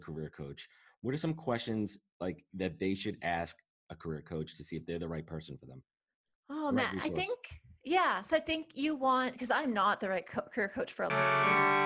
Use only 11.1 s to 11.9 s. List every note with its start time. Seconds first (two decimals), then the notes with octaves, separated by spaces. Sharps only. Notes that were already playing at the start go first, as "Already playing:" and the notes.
Already playing: C#3 F#3 A3 D6
11.41 D3 G3 C#6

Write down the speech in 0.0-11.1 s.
career coach? What are some questions like that they should ask a career coach to see if they're the right person for them? Oh man, I think yeah. So I think you want because I'm not the right co- career coach for a